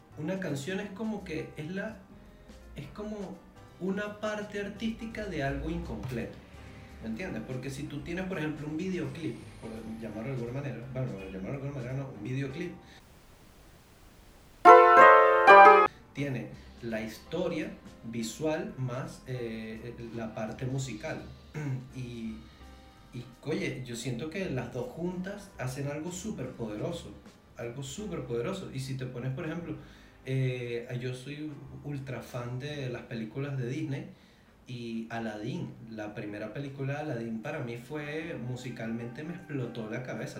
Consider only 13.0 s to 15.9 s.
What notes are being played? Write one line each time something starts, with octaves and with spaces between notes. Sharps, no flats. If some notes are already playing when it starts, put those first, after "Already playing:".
F4 A4 B4
C5 C#5 D#5
G3 G4 D5 G5
G#4